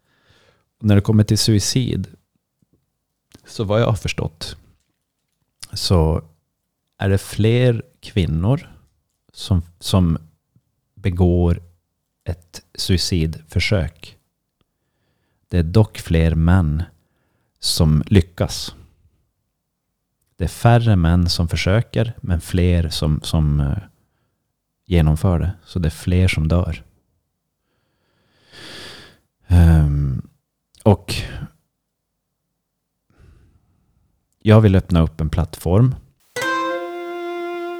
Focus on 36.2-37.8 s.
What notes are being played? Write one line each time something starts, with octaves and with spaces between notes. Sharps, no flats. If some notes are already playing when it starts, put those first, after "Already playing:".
B4
E4 C5
F4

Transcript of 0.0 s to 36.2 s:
Och när det kommer till suicid, så vad jag har förstått, så är det fler kvinnor som, som begår ett suicidförsök. Det är dock fler män som lyckas. Det är färre män som försöker, men fler som, som eh, genomför det. Så det är fler som dör. Um, och jag vill öppna upp en plattform